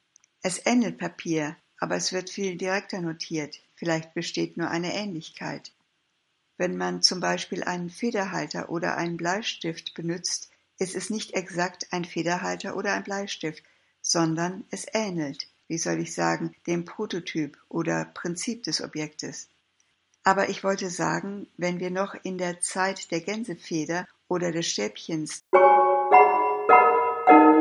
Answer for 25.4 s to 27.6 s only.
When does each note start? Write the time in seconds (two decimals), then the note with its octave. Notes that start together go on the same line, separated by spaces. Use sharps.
25.53 F#4 C#5 G#5 C#6
26.11 G#4 D#5 F#5 B5
26.69 A#4 D#5 F#5 B5
27.27 D#4 A#4 D#5 F#5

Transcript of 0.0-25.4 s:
Es ähnelt Papier, aber es wird viel direkter notiert. Vielleicht besteht nur eine Ähnlichkeit. Wenn man zum Beispiel einen Federhalter oder einen Bleistift benutzt, ist es nicht exakt ein Federhalter oder ein Bleistift, sondern es ähnelt, wie soll ich sagen, dem Prototyp oder Prinzip des Objektes. Aber ich wollte sagen, wenn wir noch in der Zeit der Gänsefeder oder des Stäbchens,